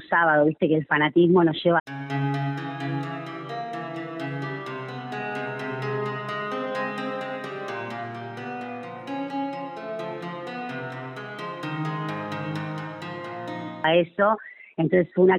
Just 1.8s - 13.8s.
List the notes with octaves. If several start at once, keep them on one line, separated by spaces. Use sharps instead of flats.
C#3
C#3
C#3
E3
C#3
E3
G3
A#3
E3
E3
C#3
G3
C3
B3
G#3
C3
C3
G#3
G#3
G#3
C4
G#3
C4
G#3
G3
A#2
A#2
G3
B3
A#2
F3
C#4
C#4
F3
A3
F3
F3
B3
C3
C3
G#3
F3
D#3
G#3
G#2
D#3
G#2
G#2
F3
A#2
D#4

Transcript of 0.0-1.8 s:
sábado, viste que el fanatismo nos lleva